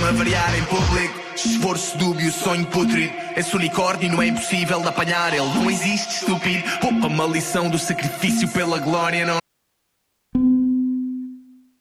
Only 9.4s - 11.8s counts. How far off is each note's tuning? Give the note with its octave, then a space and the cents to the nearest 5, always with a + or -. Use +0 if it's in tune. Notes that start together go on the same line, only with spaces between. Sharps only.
C4 -45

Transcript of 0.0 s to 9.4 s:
a variar em público. Esforço dúbio, sonho pútrido. Esse unicórnio não é impossível de apanhar, ele não existe, estúpido. Poupa uma lição do sacrifício pela glória. Não,